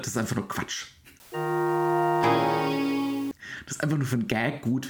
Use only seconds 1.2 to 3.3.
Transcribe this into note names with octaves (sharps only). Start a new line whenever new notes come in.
D#3 F4 A#5
A#2 C#4 E4 G#4